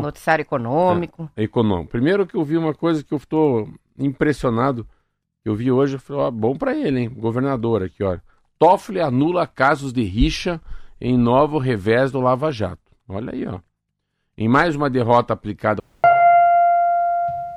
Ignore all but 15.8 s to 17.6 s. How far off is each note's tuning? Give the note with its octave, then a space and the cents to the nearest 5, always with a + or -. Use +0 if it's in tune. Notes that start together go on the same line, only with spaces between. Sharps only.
F5 -10